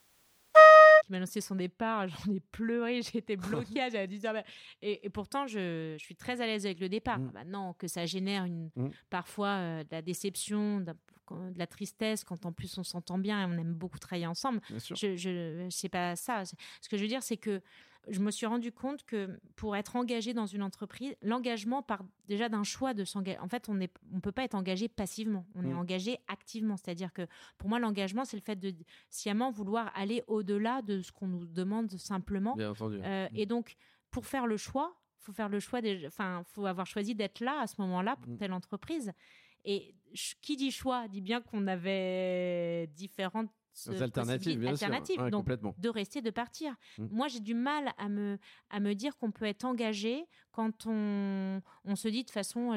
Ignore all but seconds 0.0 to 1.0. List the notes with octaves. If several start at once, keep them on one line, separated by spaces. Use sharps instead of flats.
D#5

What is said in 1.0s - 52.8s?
qui m'a annoncé son départ. J'en ai pleuré, j'ai été bloquée. J'avais dit ah ben- et, et pourtant, je, je suis très à l'aise avec le départ. Mm. Maintenant que ça génère une Mm. parfois euh, de la déception, de, de la tristesse, quand en plus on s'entend bien et on aime beaucoup travailler ensemble. Bien sûr. Je, je c'est pas ça. Ce que je veux dire, c'est que je me suis rendu compte que pour être engagé dans une entreprise, l'engagement part déjà d'un choix de s'engager. En fait, on on peut pas être engagé passivement. On est Mm. engagé activement. C'est-à-dire que pour moi, l'engagement, c'est le fait de sciemment vouloir aller au-delà de ce qu'on nous demande simplement. Bien entendu. Euh, et donc, pour faire le choix, faut faire le choix des, enfin, faut avoir choisi d'être là à ce moment-là pour Mm. telle entreprise. Et qui dit choix dit bien qu'on avait différentes Des alternatives, bien sûr. alternatives. Ouais, Donc, complètement. de rester, de partir. Mm. Moi, j'ai du mal à me, à me dire qu'on peut être engagé quand on, on se dit de toute façon,